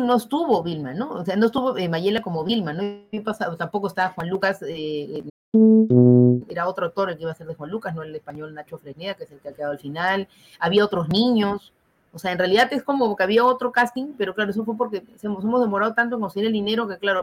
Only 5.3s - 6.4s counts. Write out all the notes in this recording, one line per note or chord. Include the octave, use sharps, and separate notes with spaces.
A3
B2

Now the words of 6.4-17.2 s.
era otro actor el que iba a ser de Juan Lucas, no el español Nacho Fresneda, que es el que ha quedado al final. Había otros niños, o sea, en realidad es como que había otro casting, pero claro, eso fue porque hemos, hemos demorado tanto en conseguir el dinero que, claro,